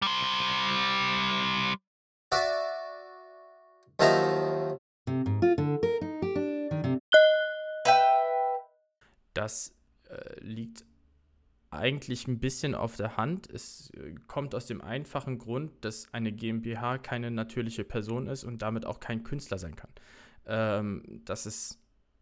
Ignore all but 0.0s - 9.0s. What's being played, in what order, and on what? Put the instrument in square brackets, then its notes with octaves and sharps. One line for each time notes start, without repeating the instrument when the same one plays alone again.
[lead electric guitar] G3 C5
[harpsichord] F#4 D5 E5
D#2 F3 F#3 D#4 E5 A#5
[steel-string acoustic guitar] C3
G#2
F4
D3
A#4
D#4
G4
D4
D#3
C3
[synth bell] D#5 F#6 G7
[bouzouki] B4 E5 G5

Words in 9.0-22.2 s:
Das äh, liegt eigentlich ein bisschen auf der Hand. Es äh, kommt aus dem einfachen Grund, dass eine GmbH keine natürliche Person ist und damit auch kein Künstler sein kann. Ähm, das ist